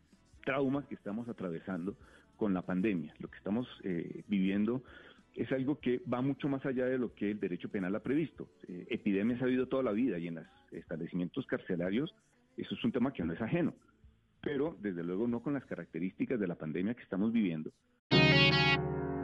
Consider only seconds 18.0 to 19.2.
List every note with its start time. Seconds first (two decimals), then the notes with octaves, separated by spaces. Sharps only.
18.12 D#2 C#3 F#3 D#4
18.32 C#4
18.52 C#4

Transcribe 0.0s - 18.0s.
trauma que estamos atravesando con la pandemia. Lo que estamos eh, viviendo es algo que va mucho más allá de lo que el derecho penal ha previsto. Eh, epidemias ha habido toda la vida y en los establecimientos carcelarios eso es un tema que no es ajeno, pero desde luego no con las características de la pandemia que estamos viviendo